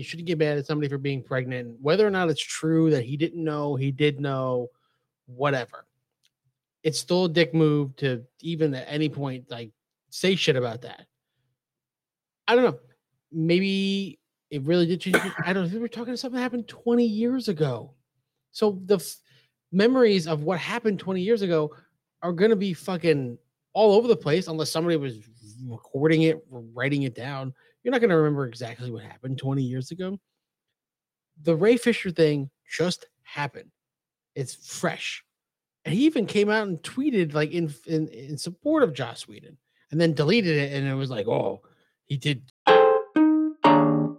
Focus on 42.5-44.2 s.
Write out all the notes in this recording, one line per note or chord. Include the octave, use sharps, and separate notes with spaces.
G#4 A4 C5 G5 G#5
D#4
D#2 D4 G#4 C#5 A#5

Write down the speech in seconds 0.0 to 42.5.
shouldn't get mad at somebody for being pregnant. Whether or not it's true that he didn't know, he did know, whatever. It's still a dick move to even at any point like say shit about that. I don't know. Maybe it really did change. I don't know. We're talking to something that happened 20 years ago. So the f- memories of what happened 20 years ago are going to be fucking all over the place unless somebody was recording it, writing it down. You're not going to remember exactly what happened 20 years ago. The Ray Fisher thing just happened. It's fresh. And he even came out and tweeted like in in, in support of Joss Whedon and then deleted it and it was like, "Oh, he did